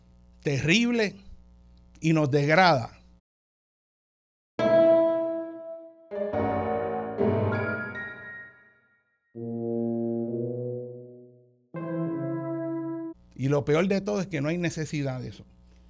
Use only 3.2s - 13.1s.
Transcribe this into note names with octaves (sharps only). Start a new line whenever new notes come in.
E4
G#3 D5
A1 C#4 A#4 D5 F#5
G#2 B2 G3 A3
F6 G#6 C#7 D7
A#6
A#2
B2
E3 E4 C5
C#3